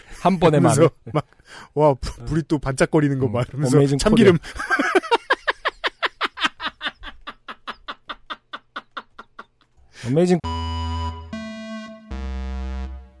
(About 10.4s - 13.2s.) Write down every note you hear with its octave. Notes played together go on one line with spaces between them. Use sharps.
E2 B5
A3
C2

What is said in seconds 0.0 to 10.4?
한 번에 말아 그러면서 막, 와, 부- 브리또 반짝거리는 거 음, 막, 이러면서 어메이징 참기름. 어메이징